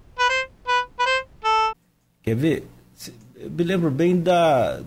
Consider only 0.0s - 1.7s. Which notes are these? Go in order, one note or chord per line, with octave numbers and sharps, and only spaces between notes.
B4
C5
B4
B4
C5
A4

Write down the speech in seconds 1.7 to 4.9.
quer ver? Eu me lembro bem da.